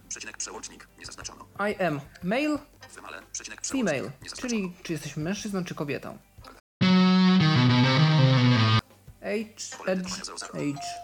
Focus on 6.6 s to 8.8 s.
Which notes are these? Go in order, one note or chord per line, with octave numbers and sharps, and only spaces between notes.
F#3
D#3
B2
B2
C3
D#3
C3
B2
A2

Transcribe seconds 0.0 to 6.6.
I am male, Female. Czyli czy jesteśmy mężczyzną czy kobietą.